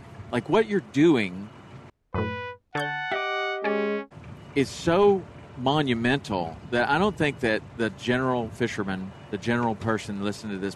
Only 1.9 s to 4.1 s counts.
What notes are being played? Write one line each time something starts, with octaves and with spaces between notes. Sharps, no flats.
F#2 A2 B4
D3 F#5 A5 C#6 G6
G4 D#5 E5 D6
G#3 C#4 G#4 D5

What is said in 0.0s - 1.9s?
like what you're doing,